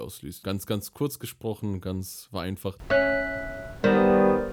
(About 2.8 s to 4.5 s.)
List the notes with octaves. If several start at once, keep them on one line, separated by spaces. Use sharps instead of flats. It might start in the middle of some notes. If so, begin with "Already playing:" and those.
C#4 E5 F#6 B6
D#3 G3 B3 A#4 C5 D5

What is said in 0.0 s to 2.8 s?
auslöst. Ganz, ganz kurz gesprochen, ganz vereinfacht.